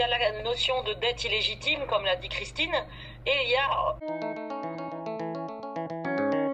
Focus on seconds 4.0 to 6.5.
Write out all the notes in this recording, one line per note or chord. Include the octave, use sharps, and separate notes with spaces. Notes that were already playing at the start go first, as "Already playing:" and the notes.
Already playing: D#4
E3
A3
A3
C#4
E3
C#4
E3
A3
E3
C#4
A3
C#4
E3
E3
F#3 C#4
G#2
D#3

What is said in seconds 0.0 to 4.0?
il y a la notion de dette illégitime, comme l'a dit Christine, et il y a